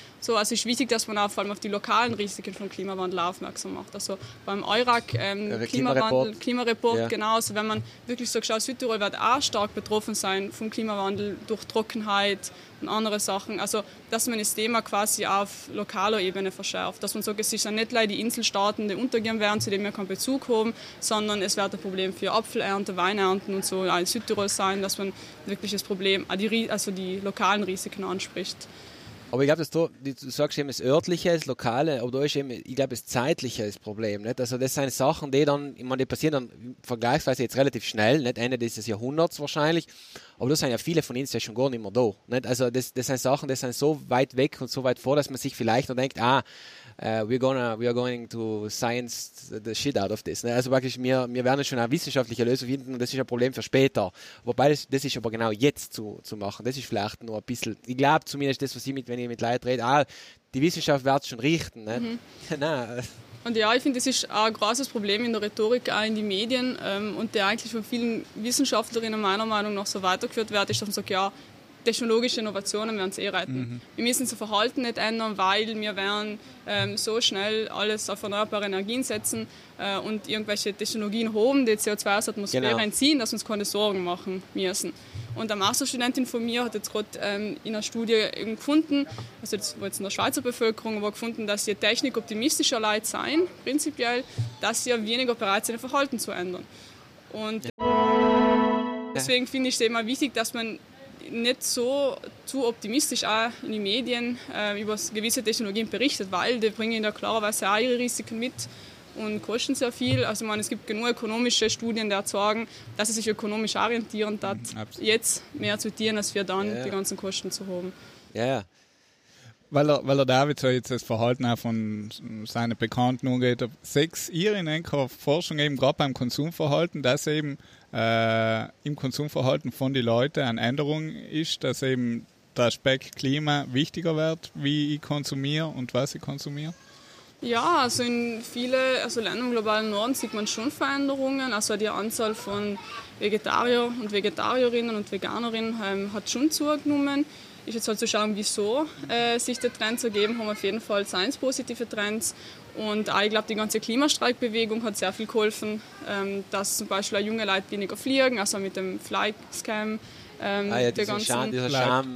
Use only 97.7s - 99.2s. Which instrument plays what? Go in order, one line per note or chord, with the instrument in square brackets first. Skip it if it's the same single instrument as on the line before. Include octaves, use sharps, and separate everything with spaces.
[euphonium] A3 [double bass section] B3 [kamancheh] E5 B5